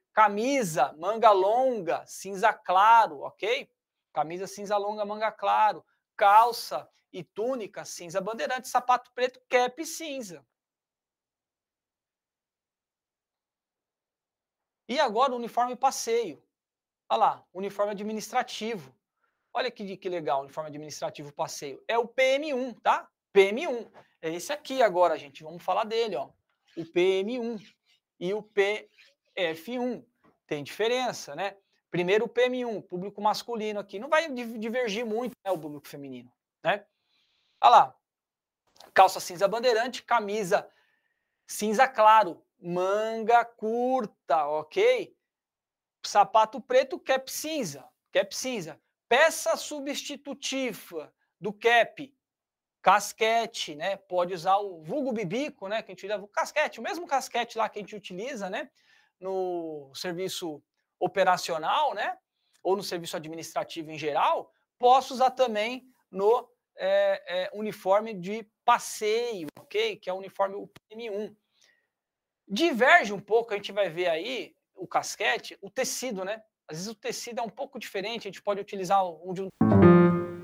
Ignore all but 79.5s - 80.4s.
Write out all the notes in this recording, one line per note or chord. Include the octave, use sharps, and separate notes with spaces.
A2
G2
F3